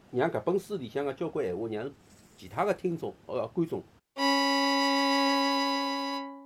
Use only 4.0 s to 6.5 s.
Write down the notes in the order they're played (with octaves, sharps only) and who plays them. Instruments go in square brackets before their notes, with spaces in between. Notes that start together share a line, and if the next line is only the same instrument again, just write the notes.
[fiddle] C#4 B5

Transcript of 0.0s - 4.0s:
让搿本书里向个交关闲话，让其他个听众呃观众